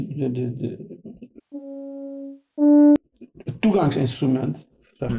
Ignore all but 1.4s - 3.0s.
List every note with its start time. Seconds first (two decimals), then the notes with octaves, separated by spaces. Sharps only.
1.53 C#4
2.58 D4